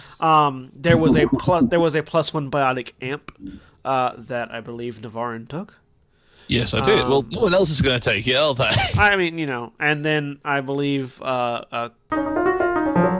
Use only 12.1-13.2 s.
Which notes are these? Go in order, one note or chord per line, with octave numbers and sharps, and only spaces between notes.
D#4
C#4
D#4
F4
F#4
F4
D#4
C#4
F3
F#3